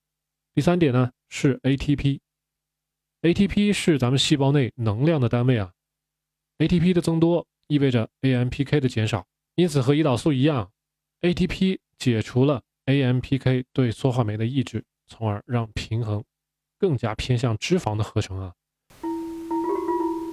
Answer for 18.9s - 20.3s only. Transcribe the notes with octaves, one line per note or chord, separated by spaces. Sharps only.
E4
E4
F4
G4
F#4
F4
E4